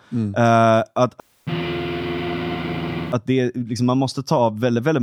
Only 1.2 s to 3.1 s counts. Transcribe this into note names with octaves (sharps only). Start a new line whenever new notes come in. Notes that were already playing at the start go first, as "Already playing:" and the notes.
E2 F4